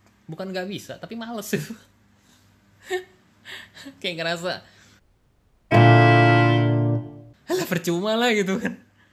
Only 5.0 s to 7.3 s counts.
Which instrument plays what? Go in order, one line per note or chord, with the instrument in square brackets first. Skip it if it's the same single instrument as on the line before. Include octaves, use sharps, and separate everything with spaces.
[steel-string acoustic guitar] A#2 D3 [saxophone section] A3 E4 F4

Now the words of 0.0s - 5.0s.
Bukan nggak bisa tapi males. Itu kayak ngerasa